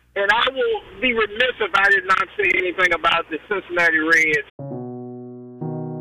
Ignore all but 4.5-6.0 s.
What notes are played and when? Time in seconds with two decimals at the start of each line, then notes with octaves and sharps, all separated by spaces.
4.59 C#3
4.71 B2
5.61 B2 D#3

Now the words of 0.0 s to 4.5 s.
And I will be remiss if I did not say anything about the Cincinnati Reds